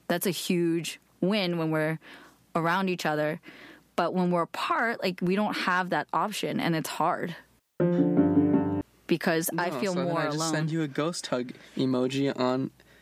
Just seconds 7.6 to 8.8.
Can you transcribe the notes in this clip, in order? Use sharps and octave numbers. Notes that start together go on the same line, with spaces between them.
F3
D3
G2
D3
G2